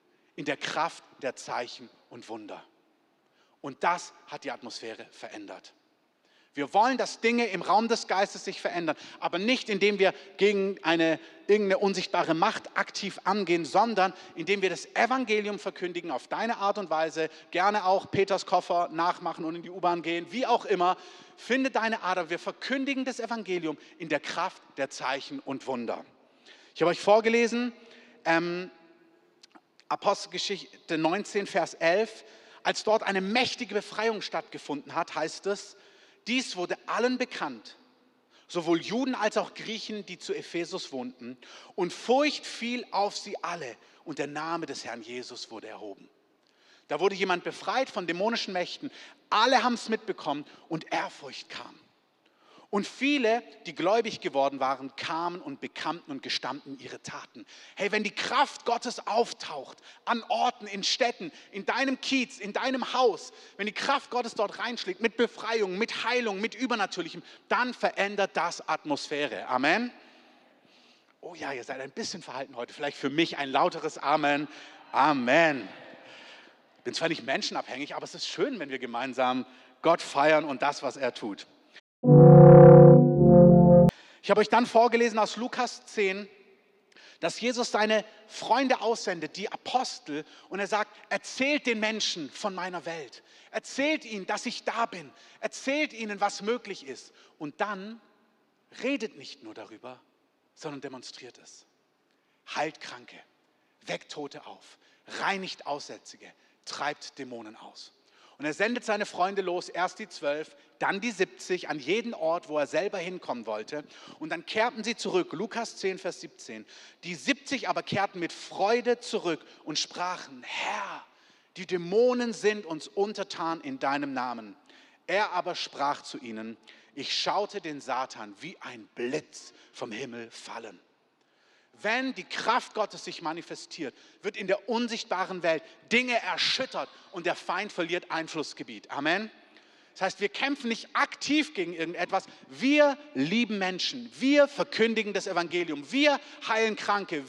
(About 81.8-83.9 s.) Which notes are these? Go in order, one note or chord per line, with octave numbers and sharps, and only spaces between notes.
D3 F3 B3
D2 C3 F3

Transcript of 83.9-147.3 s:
Ich habe euch dann vorgelesen aus Lukas 10, dass Jesus seine Freunde aussendet, die Apostel, und er sagt, erzählt den Menschen von meiner Welt. Erzählt ihnen, dass ich da bin. Erzählt ihnen, was möglich ist. Und dann redet nicht nur darüber, sondern demonstriert es. Heilt Kranke, weckt Tote auf, reinigt Aussätzige, treibt Dämonen aus. Und er sendet seine Freunde los, erst die zwölf, dann die 70 an jeden Ort, wo er selber hinkommen wollte. Und dann kehrten sie zurück. Lukas 10, Vers 17. Die 70 aber kehrten mit Freude zurück und sprachen, Herr, die Dämonen sind uns untertan in deinem Namen. Er aber sprach zu ihnen, ich schaute den Satan wie ein Blitz vom Himmel fallen. Wenn die Kraft Gottes sich manifestiert, wird in der unsichtbaren Welt Dinge erschüttert und der Feind verliert Einflussgebiet. Amen. Das heißt, wir kämpfen nicht aktiv gegen irgendetwas. Wir lieben Menschen. Wir verkündigen das Evangelium. Wir heilen Kranke.